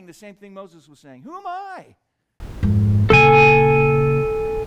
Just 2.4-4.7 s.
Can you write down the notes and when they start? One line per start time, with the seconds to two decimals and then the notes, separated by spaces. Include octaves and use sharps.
2.63 F2 G#2
3.10 A#2 C#3 A4 G#5